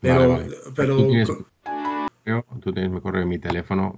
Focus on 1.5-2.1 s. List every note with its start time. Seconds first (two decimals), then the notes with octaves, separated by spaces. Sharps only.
1.66 A3 D4 F#4 G#5
1.85 B5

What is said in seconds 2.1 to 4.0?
tú, tienes mi correo y mi teléfono.